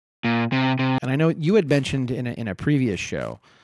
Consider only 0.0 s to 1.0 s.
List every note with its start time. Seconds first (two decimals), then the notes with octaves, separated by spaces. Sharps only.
0.24 A#2
0.52 C3
0.79 C3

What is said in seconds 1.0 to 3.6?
And I know you had mentioned in a, in a previous show